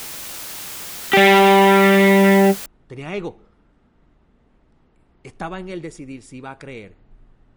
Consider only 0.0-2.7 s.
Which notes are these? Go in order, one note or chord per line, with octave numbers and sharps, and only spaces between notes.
G3 G4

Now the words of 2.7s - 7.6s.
Tenía ego. Estaba en él decidir si iba a creer